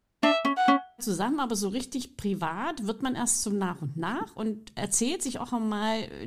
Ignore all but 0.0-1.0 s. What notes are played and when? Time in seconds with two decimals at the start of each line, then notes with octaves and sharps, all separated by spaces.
0.23 D4 E5
0.45 C#4
0.57 F#5
0.68 C#4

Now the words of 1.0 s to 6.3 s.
zusammen, aber so richtig privat wird man erst so nach und nach und erzählt sich auch einmal